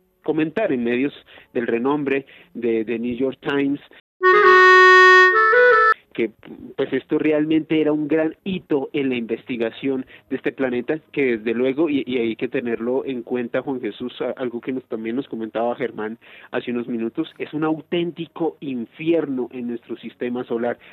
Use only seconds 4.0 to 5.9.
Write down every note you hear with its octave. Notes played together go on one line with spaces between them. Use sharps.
F#4
G#4
F#4
A4
B4
A4